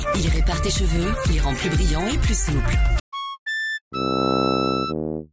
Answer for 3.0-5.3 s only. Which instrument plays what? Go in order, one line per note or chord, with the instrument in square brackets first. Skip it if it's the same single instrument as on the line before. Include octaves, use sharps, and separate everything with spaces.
[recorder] C#6
A6
[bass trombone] C2 [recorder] E6
[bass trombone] D#2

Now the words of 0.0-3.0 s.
Il répare tes cheveux, les rend plus brillants et plus souples.